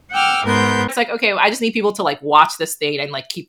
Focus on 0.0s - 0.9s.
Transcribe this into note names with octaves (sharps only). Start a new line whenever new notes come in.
F#5 G5 D6 E6 F6
G#2 B3 A#4 C6 G6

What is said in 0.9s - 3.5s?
It's like, okay, I just need people to like watch this thing and like keep